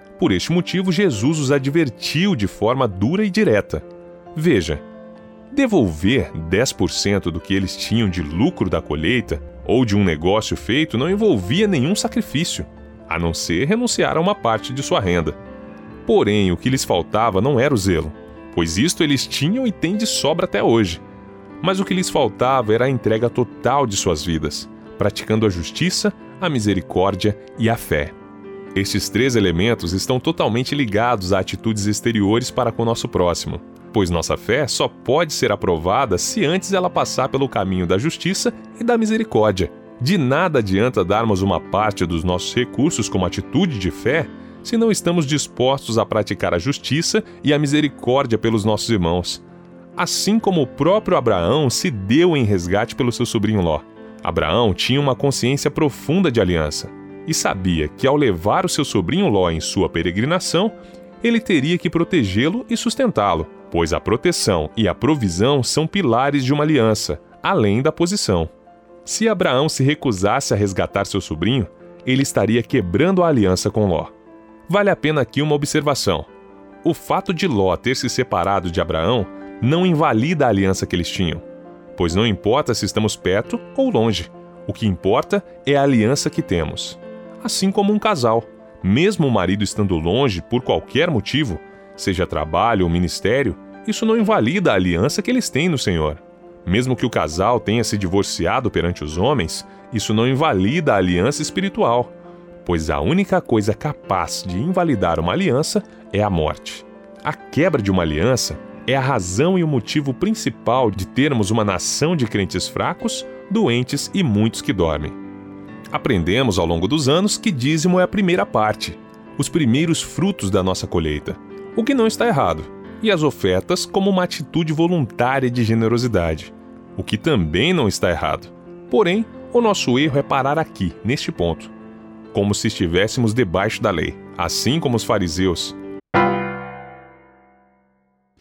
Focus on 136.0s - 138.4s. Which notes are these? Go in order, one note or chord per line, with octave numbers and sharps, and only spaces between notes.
C2 B3 F4 G5 B5 E6